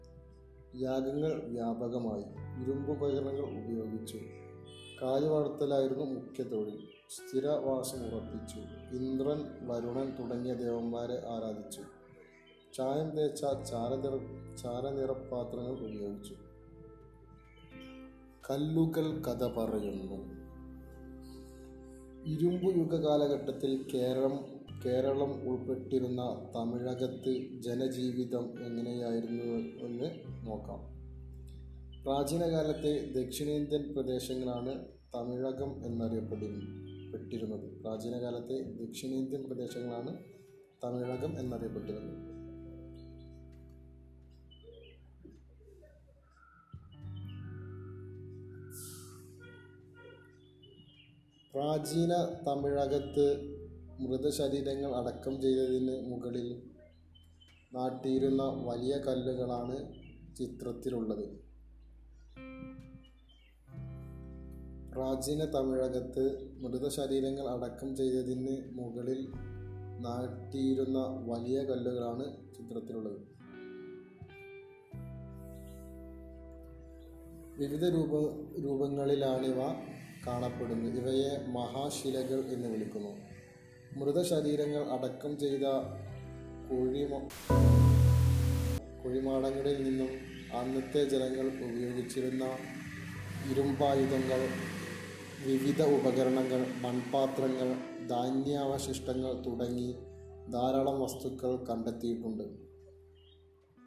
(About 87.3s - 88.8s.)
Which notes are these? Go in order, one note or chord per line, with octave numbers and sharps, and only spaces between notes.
E2 B2 A3 C#4 B4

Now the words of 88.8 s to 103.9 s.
കുഴിമാടങ്ങളിൽ നിന്നും അന്നത്തെ ജനങ്ങൾ ഉപയോഗിച്ചിരുന്ന ഇരുമ്പായുധങ്ങൾ വിവിധ ഉപകരണങ്ങൾ മൺപാത്രങ്ങൾ ധാന്യാവശിഷ്ടങ്ങൾ തുടങ്ങി ധാരാളം വസ്തുക്കൾ കണ്ടെത്തിയിട്ടുണ്ട്.